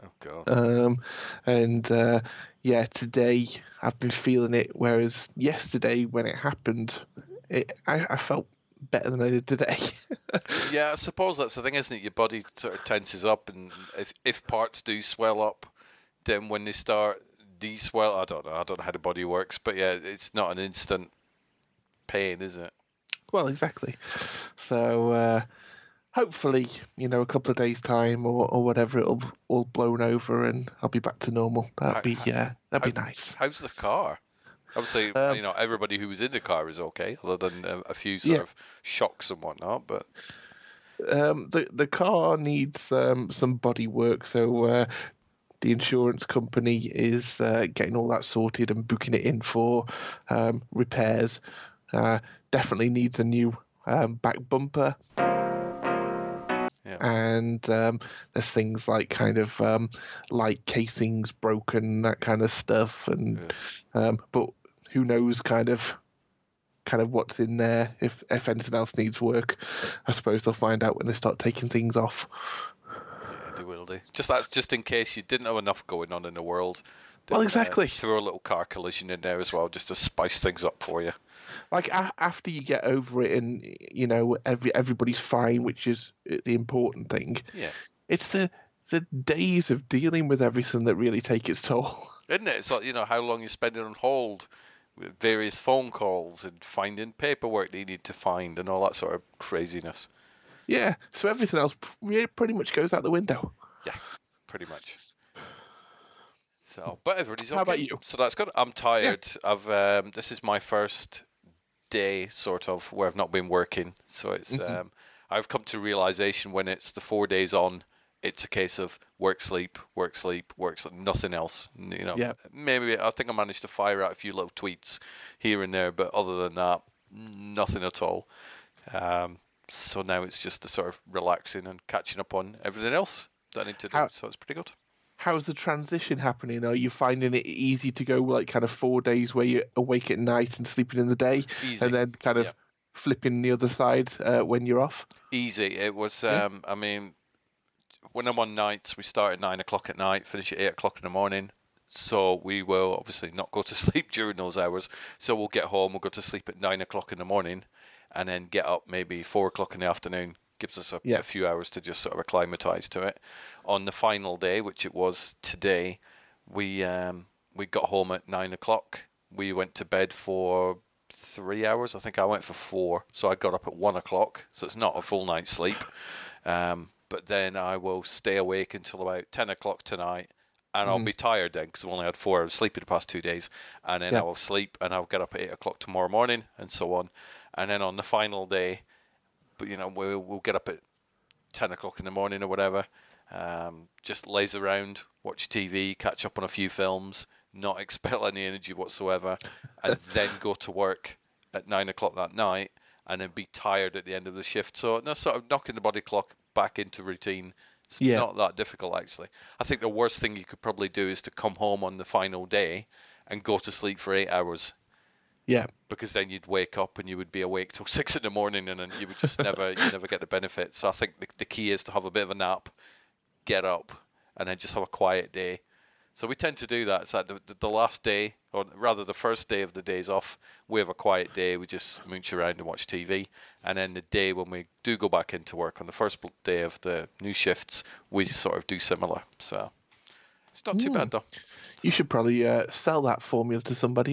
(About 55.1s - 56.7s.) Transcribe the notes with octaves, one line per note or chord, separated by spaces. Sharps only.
C#2 C3 F3 A#3
C#2 C3 F3 A#3
B2 F#3 B3 D#4 F#4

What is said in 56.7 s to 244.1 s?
Yeah. and um, there's things like kind of um, light casings broken, that kind of stuff, and um, but who knows, kind of. Kind of what's in there. If if anything else needs work, I suppose they'll find out when they start taking things off. yeah, they will do. Just that's just in case you didn't have enough going on in the world. Well, then, uh, exactly. throw a little car collision in there as well, just to spice things up for you. like a- after you get over it and you know every everybody's fine which is the important thing Yeah. it's the the days of dealing with everything that really take its toll Isn't it? It's like, you know, how long you're spending on hold with various phone calls and finding paperwork that you need to find and all that sort of craziness. yeah so everything else pretty much goes out the window Yeah, pretty much. So, but everybody's okay. How about you? So that's good. I'm tired. I've um, this is my first day, sort of, where I've not been working. So it's Mhm. um, I've come to realization when it's the four days on, it's a case of work, sleep, work, sleep, work, sleep, nothing else. You know, Yeah. maybe I think I managed to fire out a few little tweets here and there, but other than that, nothing at all. Um, so now it's just the sort of relaxing and catching up on everything else that I need to do. How- so it's pretty good. How's the transition happening? Are you finding it easy to go like kind of four days where you're awake at night and sleeping in the day, Easy. and then kind of flipping the other side uh, when you're off? Easy. It was. Yeah. Um, I mean, when I'm on nights, we start at nine o'clock at night, finish at eight o'clock in the morning. So we will obviously not go to sleep during those hours. So we'll get home, we'll go to sleep at nine o'clock in the morning, and then get up maybe four o'clock in the afternoon. Gives us a, Yeah. a few hours to just sort of acclimatise to it. On the final day, which it was today, we um, we got home at nine o'clock. We went to bed for three hours. I think I went for four, so I got up at one o'clock. So it's not a full night's sleep. Um, but then I will stay awake until about ten o'clock tonight, and I'll Mhm. be tired then because I've only had four hours sleep in the past two days. And then Yeah. I will sleep, and I'll get up at eight o'clock tomorrow morning, and so on. And then on the final day, but you know we'll, we'll get up at ten o'clock in the morning or whatever. Um, just laze around, watch TV, catch up on a few films, not expel any energy whatsoever, and then go to work at nine o'clock that night, and then be tired at the end of the shift. So no, sort of knocking the body clock back into routine. It's Yeah. not that difficult actually. I think the worst thing you could probably do is to come home on the final day and go to sleep for eight hours Yeah. because then you'd wake up and you would be awake till six in the morning, and then you would just never, you never get the benefit. So I think the, the key is to have a bit of a nap, get up, and then just have a quiet day. So we tend to do that. It's like the, the, last day, or rather the first day of the days off, we have a quiet day. We just mooch around and watch TV, and then the day when we do go back into work on the first day of the new shifts, we sort of do similar. So it's not too Mm. bad though. You should probably uh, sell that formula to somebody.